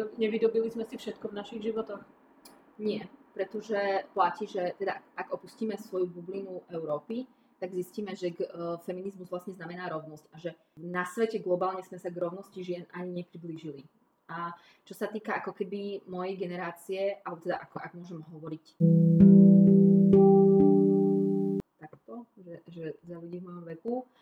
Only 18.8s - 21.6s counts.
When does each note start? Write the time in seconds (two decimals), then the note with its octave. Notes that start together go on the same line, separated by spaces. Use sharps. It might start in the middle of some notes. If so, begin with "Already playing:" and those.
Already playing: E3 G3
19.20 G3
19.67 G4
20.13 G4
20.60 D4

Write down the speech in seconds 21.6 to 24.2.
takto, že, že za ľudí v mojom veku,